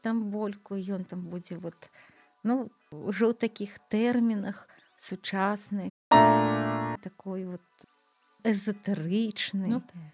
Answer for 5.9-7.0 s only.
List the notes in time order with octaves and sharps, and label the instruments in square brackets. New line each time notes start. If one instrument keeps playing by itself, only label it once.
[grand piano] A#2 A3 D4 A#5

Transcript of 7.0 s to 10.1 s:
такой вот эзотарычнай ну, так.